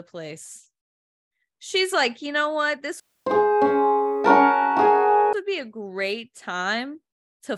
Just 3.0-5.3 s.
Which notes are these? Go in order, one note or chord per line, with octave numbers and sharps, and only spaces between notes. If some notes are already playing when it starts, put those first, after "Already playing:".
G#4 C5
C#4
C#4 F#4 A#4 A5
F#4 G#4 G#5